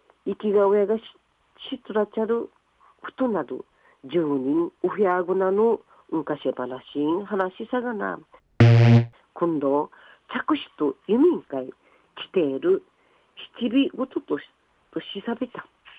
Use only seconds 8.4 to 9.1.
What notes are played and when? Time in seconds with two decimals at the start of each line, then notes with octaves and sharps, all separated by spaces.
8.60 A#2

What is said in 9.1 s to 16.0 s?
今度、着手と輸民会来ている七尾ごととしとしさびた。